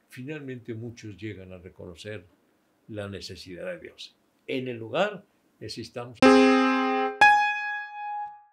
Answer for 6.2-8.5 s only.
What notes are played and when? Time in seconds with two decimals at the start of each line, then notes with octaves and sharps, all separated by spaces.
6.22 C4 G#4
7.21 G#5 G#6 D#7